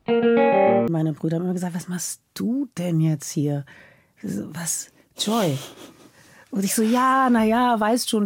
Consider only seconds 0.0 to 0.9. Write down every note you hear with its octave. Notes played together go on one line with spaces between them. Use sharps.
A#3
A#3
C#4
G3
A#2